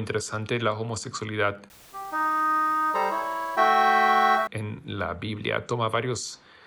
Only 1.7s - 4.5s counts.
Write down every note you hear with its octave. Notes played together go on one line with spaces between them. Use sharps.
G4
D#4
G3 A4 C5 A#5
E4 C#5
A3 F#4 E5 G5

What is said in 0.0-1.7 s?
interesante, la homosexualidad